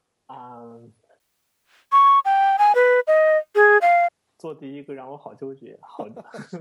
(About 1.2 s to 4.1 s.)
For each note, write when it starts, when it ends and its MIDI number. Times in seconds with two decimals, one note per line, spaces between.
1.92 2.19 85
2.25 2.56 79
2.58 2.75 80
2.75 3.00 71
3.07 3.38 75
3.55 3.78 68
3.81 4.06 77